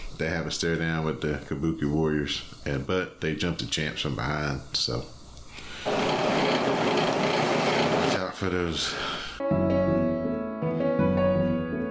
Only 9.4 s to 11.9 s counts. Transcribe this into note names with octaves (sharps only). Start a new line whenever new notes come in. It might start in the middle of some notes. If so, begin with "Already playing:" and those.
Already playing: C#4 E4
F#1 E4
C#4
E2
A3
E3 B3
C#4
F#1 B4
C#5
E2
A3